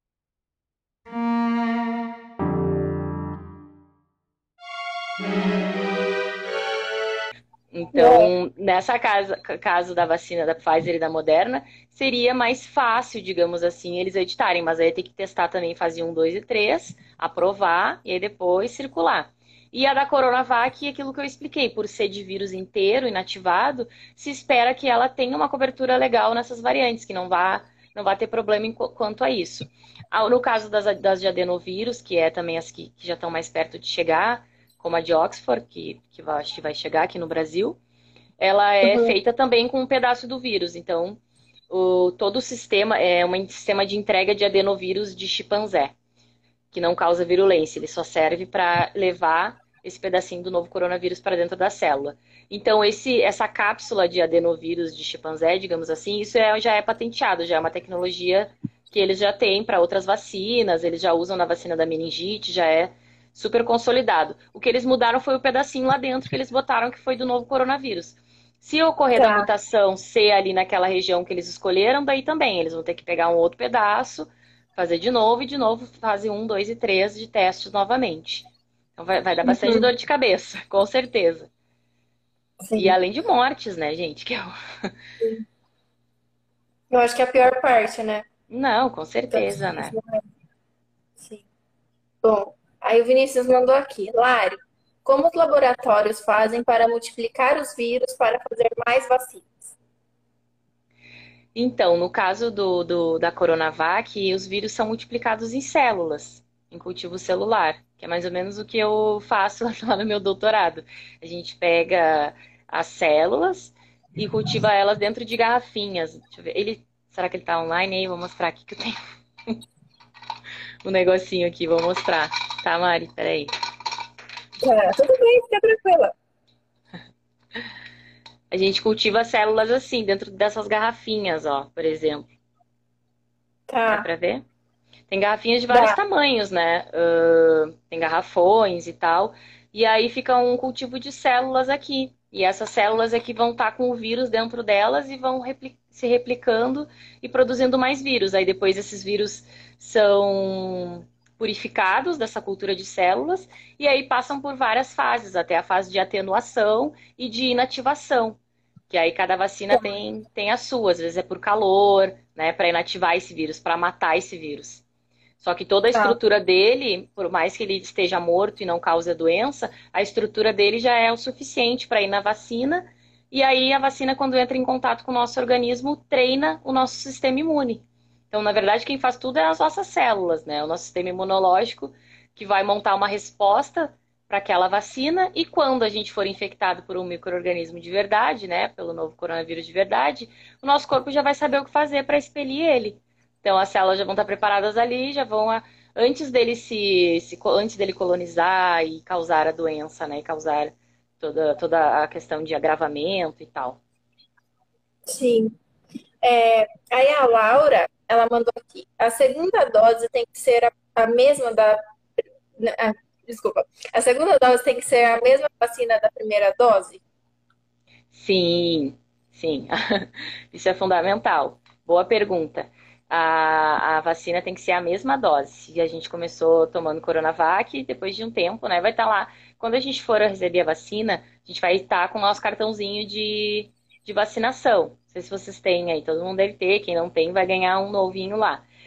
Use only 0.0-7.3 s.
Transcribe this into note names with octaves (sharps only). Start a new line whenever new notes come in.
A#3
F2 D3 G3
F5 C#6
F#3 G3 D#4 G#4 D#5 E5
G4 B4 D#5 G5
A4 C#5 G5 C#6 F6 F#6
A4 E5 F#6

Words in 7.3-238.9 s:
Então, é. nessa casa, caso da vacina da Pfizer e da Moderna, seria mais fácil, digamos assim, eles editarem, mas aí tem que testar também fase 1, 2 e 3, aprovar e aí depois circular. E a da Coronavac, aquilo que eu expliquei, por ser de vírus inteiro, inativado, se espera que ela tenha uma cobertura legal nessas variantes, que não vá, não vá ter problema em, quanto a isso. No caso das, das de adenovírus, que é também as que, que já estão mais perto de chegar, como a de Oxford, que, que vai, acho que vai chegar aqui no Brasil, ela é uhum. feita também com um pedaço do vírus. Então, o, todo o sistema é um sistema de entrega de adenovírus de chimpanzé, que não causa virulência, ele só serve para levar esse pedacinho do novo coronavírus para dentro da célula. Então, esse, essa cápsula de adenovírus de chimpanzé, digamos assim, isso é, já é patenteado, já é uma tecnologia que eles já têm para outras vacinas, eles já usam na vacina da meningite, já é super consolidado. O que eles mudaram foi o pedacinho lá dentro que eles botaram que foi do novo coronavírus. Se ocorrer tá. da mutação ser ali naquela região que eles escolheram, daí também eles vão ter que pegar um outro pedaço, fazer de novo e de novo fase 1, 2 e 3 de testes novamente. Então vai, vai dar bastante uhum. dor de cabeça, com certeza. Sim. E além de mortes, né, gente? Que eu... eu acho que é a pior parte, né? Não, com certeza, né? Sim. Bom, Aí o Vinícius mandou aqui, Lari, como os laboratórios fazem para multiplicar os vírus para fazer mais vacinas? Então, no caso do, do, da Coronavac, os vírus são multiplicados em células, em cultivo celular, que é mais ou menos o que eu faço lá no meu doutorado. A gente pega as células e cultiva elas dentro de garrafinhas. Deixa eu ver. Ele, será que ele está online aí? Vou mostrar aqui que eu tenho um negocinho aqui, vou mostrar. Tá, Mari? Peraí. É, tudo bem, fica tranquila. A gente cultiva células assim, dentro dessas garrafinhas, ó, por exemplo. Tá. Dá pra ver? Tem garrafinhas de vários Dá. tamanhos, né? Uh, tem garrafões e tal. E aí fica um cultivo de células aqui. E essas células aqui vão estar tá com o vírus dentro delas e vão repli se replicando e produzindo mais vírus. Aí depois esses vírus são purificados dessa cultura de células e aí passam por várias fases, até a fase de atenuação e de inativação. Que aí cada vacina tem, tem a sua, às vezes é por calor, né, para inativar esse vírus, para matar esse vírus. Só que toda a tá. estrutura dele, por mais que ele esteja morto e não cause a doença, a estrutura dele já é o suficiente para ir na vacina. E aí a vacina, quando entra em contato com o nosso organismo, treina o nosso sistema imune. Então, na verdade, quem faz tudo é as nossas células, né? O nosso sistema imunológico que vai montar uma resposta para aquela vacina e quando a gente for infectado por um microorganismo de verdade, né, pelo novo coronavírus de verdade, o nosso corpo já vai saber o que fazer para expelir ele. Então as células já vão estar preparadas ali, já vão a, antes dele se, se, antes dele colonizar e causar a doença, né, e causar toda toda a questão de agravamento e tal. Sim. É, aí a Laura, ela mandou aqui. A segunda dose tem que ser a, a mesma da. Ah, desculpa. A segunda dose tem que ser a mesma vacina da primeira dose? Sim, sim. Isso é fundamental. Boa pergunta. A, a, vacina tem que ser a mesma dose. E a gente começou tomando Coronavac, depois de um tempo, né? Vai estar tá lá. Quando a gente for receber a vacina, a gente vai estar com o nosso cartãozinho de, de vacinação sei se vocês têm aí, todo mundo deve ter, quem não tem vai ganhar um novinho lá.